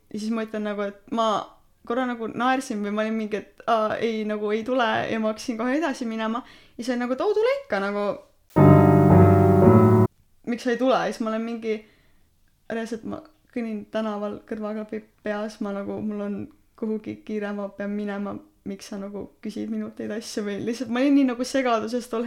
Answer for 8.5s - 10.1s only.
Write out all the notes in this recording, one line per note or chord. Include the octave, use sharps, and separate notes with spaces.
G2 D3 F#3 D#4
G2 F#3
A2 F#3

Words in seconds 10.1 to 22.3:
miks sa ei tule? Siis ma olen mingi, reaalselt ma kõnnin tänaval kõrvaklapid peas, ma nagu, mul on kuhugi kiire, ma pean minema, miks sa nagu küsid minult neid asju või lihtsalt ma olin nii nagu segaduses tol